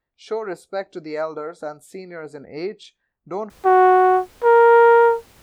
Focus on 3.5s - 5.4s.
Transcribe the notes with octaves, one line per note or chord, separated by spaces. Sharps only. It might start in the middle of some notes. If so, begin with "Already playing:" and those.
F#4
A#4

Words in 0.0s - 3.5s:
Show respect to the elders and seniors in age. Don't